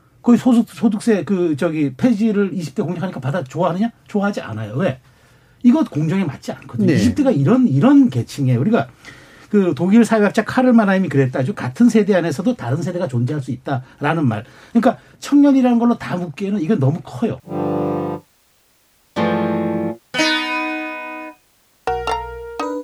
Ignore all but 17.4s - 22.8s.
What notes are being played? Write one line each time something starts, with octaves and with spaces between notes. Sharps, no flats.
G2 D3 F3 G3
G2 E3 F3 G#3 A3
B3 D#4
B1 F#4 A#4
A4 F5 A#5
D4 D#4 B4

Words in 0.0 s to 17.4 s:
거의 소득, 소득세 그 저기 폐지를 20대 공약하니까 받아 좋아하느냐? 좋아하지 않아요. 왜? 이거 공정에 맞지 않거든요. 네. 20대가 이런, 이런 계층이에요. 우리가 그 독일 사회학자 카를 마나임이 그랬다죠. 같은 세대 안에서도 다른 세대가 존재할 수 있다라는 말. 그러니까 청년이라는 걸로 다 묶기에는 이건 너무 커요.